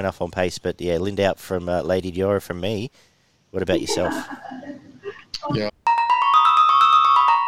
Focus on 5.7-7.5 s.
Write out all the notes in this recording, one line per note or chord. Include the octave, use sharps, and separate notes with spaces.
A#5
A#5
B5
C#6
D#6
E6
D#6
C#6
E6
D#6
C#6
B5
A#5